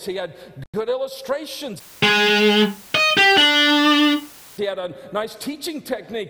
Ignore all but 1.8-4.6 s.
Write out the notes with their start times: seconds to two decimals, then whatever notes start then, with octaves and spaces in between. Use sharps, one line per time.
2.03 G#3
2.95 D#5
3.18 G4
3.37 D4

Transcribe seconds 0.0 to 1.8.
He had good illustrations.